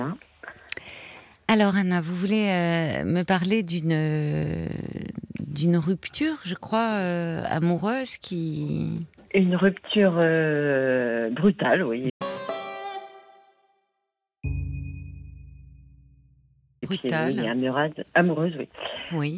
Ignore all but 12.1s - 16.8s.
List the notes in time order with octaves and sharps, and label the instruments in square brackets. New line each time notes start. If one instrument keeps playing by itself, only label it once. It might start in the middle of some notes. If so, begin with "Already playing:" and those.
[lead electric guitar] G3 C4 [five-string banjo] C#5
[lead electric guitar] C5
[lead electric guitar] G4 [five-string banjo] E5
[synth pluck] B1 F2 C#3 D#7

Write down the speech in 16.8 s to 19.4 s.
Brutale. Et puis, amoureuse, amoureuse, oui. Oui.